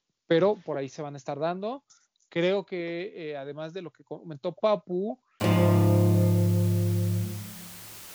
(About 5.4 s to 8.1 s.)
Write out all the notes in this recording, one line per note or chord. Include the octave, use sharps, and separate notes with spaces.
G#2 F3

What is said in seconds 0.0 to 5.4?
pero por ahí se van a estar dando. Creo que eh, además de lo que comentó Papu,